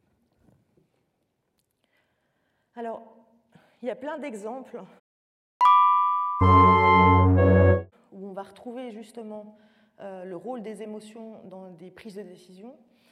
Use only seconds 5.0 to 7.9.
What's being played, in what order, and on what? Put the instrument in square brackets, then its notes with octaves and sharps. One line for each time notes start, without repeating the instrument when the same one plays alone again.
[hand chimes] B5 D6
[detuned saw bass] F#2 [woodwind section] A4 A5 C6
[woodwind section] E2 C#5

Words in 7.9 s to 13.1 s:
où on va retrouver justement euh, le rôle des émotions dans des prises de décision.